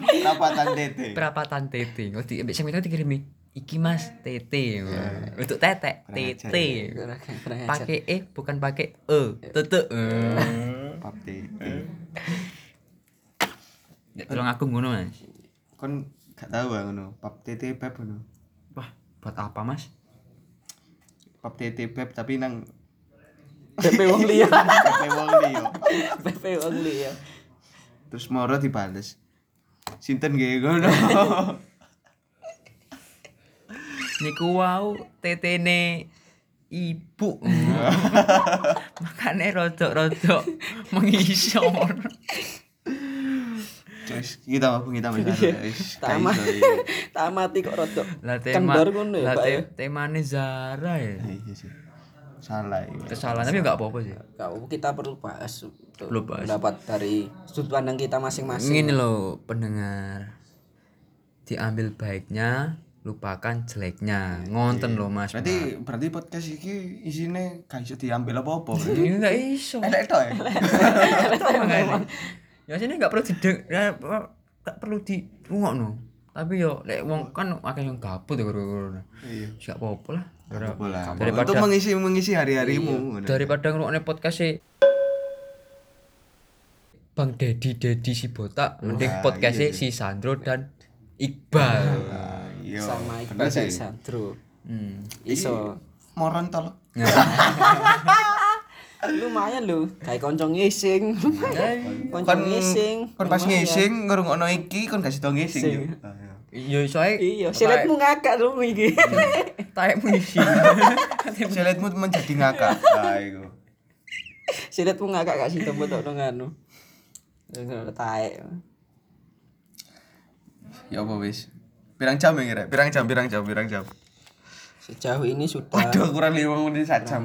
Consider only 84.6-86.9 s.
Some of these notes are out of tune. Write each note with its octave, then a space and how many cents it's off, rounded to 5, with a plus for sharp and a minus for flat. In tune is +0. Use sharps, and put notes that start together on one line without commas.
C#5 -5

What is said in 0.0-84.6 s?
Rapatan tete. perapatan tete kok di ambek sing dikirimi iki mas tete untuk tetek tete pakai e bukan pakai e. Tete Pap tete. ya tolong aku ngono mas. Kon gak tau ah ngono. Pap tete beb ngono. wah buat apa mas Pap tete beb tapi nang Pepe wong liya Pepe wong liya. Pepe wong liya Terus moro dibales. Sinten nggih ngono. niku wau tetene ibu makane rodok-rodok mengisor Kita mau kita bisa. Wis Tamat. gak iya. tamati kok tema kendor ngono ya Pak ya te- temane Zara ya Iya sih. Salah iya. kesalahan tapi nggak apa-apa sih Kau kita perlu bahas untuk Perlu bahas. pendapat dari sudut pandang kita masingmasing ini loh pendengar diambil baiknya lupakan jeleknya ngonten loh mas berarti berarti podcast iki isine gak iso diambil apa-apa berarti. ini nggak iso elek tok ya ya sini nggak perlu dideng ya, nggak perlu di no tapi yo lek wong kan akeh yang gabut ya karo iya. Gak apa-apa lah. Daripada untuk mengisi mengisi hari-harimu. Ngono. daripada ngrungokne podcast